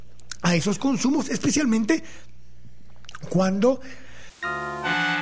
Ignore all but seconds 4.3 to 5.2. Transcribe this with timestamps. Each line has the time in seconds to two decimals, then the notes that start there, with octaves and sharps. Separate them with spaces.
4.43 D2 F4 D#6 F6 A#6
4.84 E3 F3 D4 F#5 A5